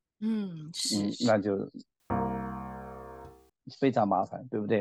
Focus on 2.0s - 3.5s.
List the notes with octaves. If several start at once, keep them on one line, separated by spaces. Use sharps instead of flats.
C2 A#3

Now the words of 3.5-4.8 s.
非常麻烦，对不对？